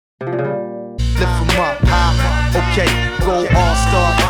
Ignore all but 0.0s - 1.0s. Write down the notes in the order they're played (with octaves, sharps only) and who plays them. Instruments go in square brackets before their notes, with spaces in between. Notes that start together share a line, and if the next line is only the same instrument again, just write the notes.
[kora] C3
F3
A#2
C#3
G3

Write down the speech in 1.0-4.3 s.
lift 'em up high. Okay, go all star.